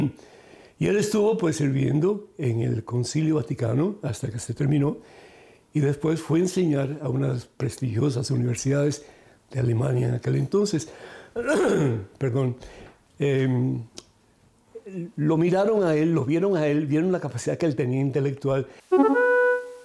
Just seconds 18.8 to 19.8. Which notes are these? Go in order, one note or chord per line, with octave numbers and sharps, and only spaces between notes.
F#4
C#4
A4
C#4
B4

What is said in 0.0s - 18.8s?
y él estuvo pues sirviendo en el Concilio Vaticano hasta que se terminó y después fue a enseñar a unas prestigiosas universidades de Alemania en aquel entonces. Perdón. Em, lo miraron a él, lo vieron a él, vieron la capacidad que él tenía intelectual